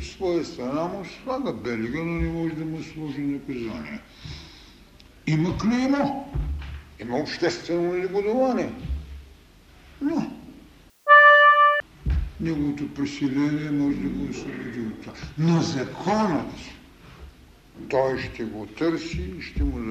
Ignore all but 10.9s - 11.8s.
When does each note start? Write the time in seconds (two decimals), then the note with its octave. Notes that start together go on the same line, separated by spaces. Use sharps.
11.09 D5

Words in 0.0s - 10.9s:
своя страна му слага белега, но не може да му сложи наказание. Има клеймо, има обществено негодование. Но